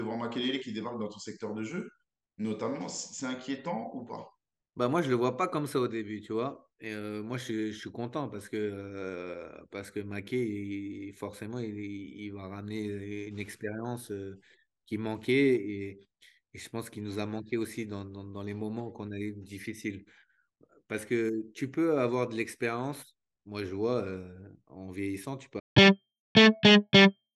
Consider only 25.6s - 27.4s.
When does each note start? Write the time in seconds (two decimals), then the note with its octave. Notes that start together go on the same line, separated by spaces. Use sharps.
25.78 G3
26.37 A3
26.65 G#3
26.94 G3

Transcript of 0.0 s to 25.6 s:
voir Makelele qui débarque dans ton secteur de jeu, notamment, c'est inquiétant ou pas? Bah moi je le vois pas comme ça au début tu vois et euh, moi je, suis je suis content parce que euh, parce que il- forcément il, il va ramener une expérience euh, qui manquait et, et je pense qu'il nous a manqué aussi dans, dans, dans les moments qu'on a eu difficiles parce que tu peux avoir de l'expérience moi je vois euh, en vieillissant tu peux